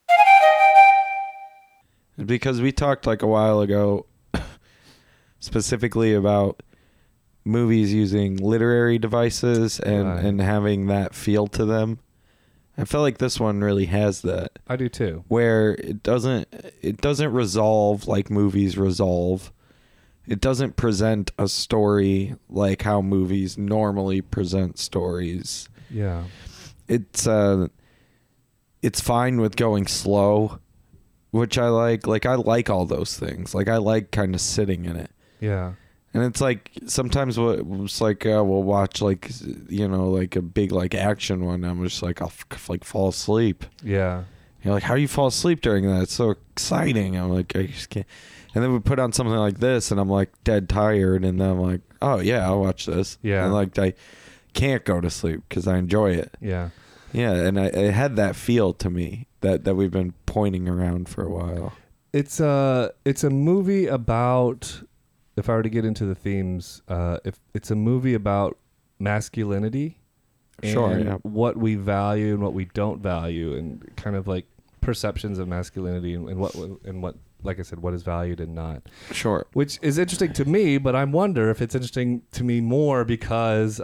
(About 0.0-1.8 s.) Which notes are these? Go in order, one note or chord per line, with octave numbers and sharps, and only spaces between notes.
F5
G#5
G5
D#5
G5
G5